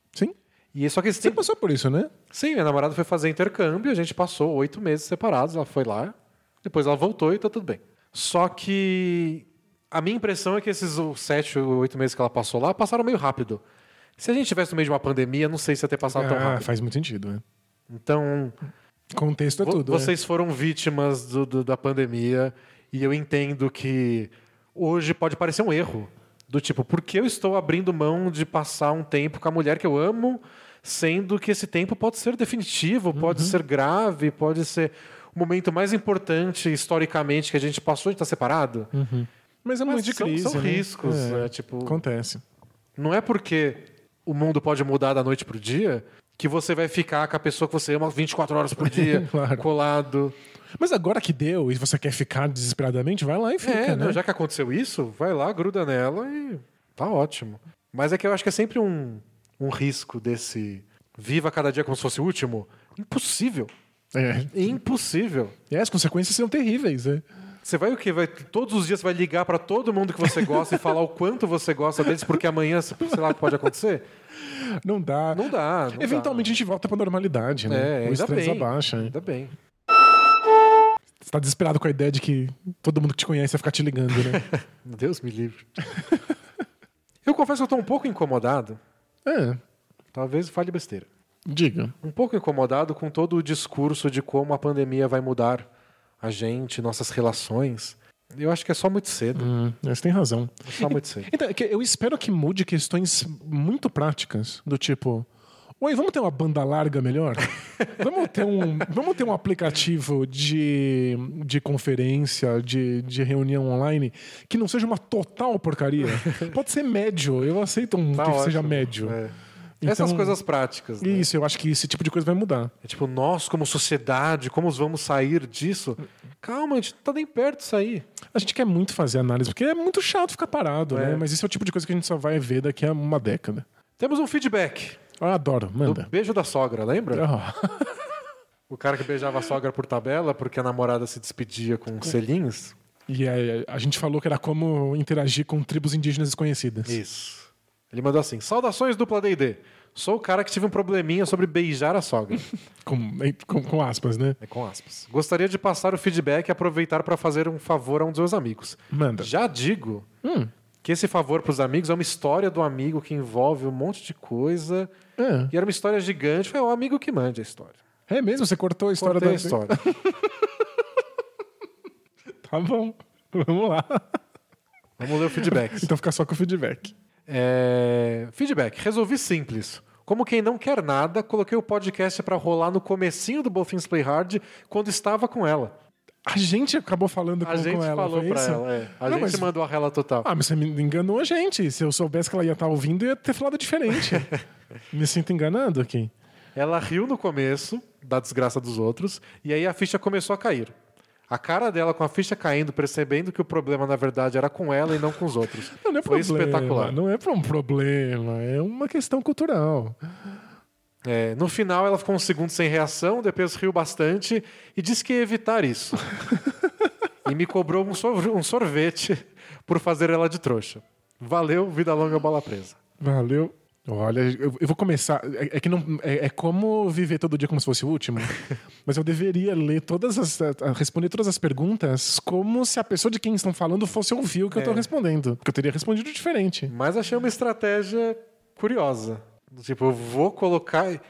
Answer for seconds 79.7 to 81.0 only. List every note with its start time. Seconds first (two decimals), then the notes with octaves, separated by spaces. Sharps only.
79.91 E6
80.46 A4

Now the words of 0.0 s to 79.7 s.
Sim. E só que Você tempo. passou por isso, né? Sim, minha namorada foi fazer intercâmbio, a gente passou oito meses separados, ela foi lá, depois ela voltou e tá tudo bem. Só que a minha impressão é que esses sete ou oito meses que ela passou lá passaram meio rápido. Se a gente tivesse no meio de uma pandemia, não sei se ia ter passado tão Ah, rápido. faz muito sentido, né? Então, Contexto é tudo. né? Vocês foram vítimas do- do- da pandemia e eu entendo que hoje pode parecer um erro. Do tipo, por que eu estou abrindo mão de passar um tempo com a mulher que eu amo, sendo que esse tempo pode ser definitivo, pode Uhum. ser grave, pode ser o momento mais importante historicamente que a gente passou e está separado? Mas é Mas muito de são- crise. são né? riscos, É, né? Tipo- Acontece. Não é porque o mundo pode mudar da noite pro dia que você vai ficar com a pessoa que você ama 24 horas por dia, Claro. colado. Mas agora que deu e você quer ficar desesperadamente, vai lá e fica, É, né? já que aconteceu isso, vai lá, gruda nela e tá ótimo. Mas é que eu acho que é sempre um, um risco desse viva cada dia como se fosse o último. Impossível. É. Impossível. E as consequências são terríveis, né? Você vai o quê? Vai, todos os dias você vai ligar pra todo mundo que você gosta e falar o quanto você gosta deles, porque amanhã, sei lá, pode acontecer? Não dá. Não dá. Não Eventualmente a gente volta pra normalidade, dá. né? É, o estresse abaixa. Ainda bem.